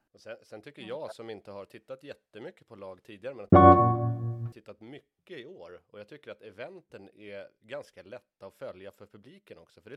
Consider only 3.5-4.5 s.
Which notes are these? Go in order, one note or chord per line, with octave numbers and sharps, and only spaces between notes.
F#2 C#4 F4 D5 F#5 C#6
A#2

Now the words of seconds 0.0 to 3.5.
Och sen, sen tycker jag som inte har tittat jättemycket på lag tidigare, men har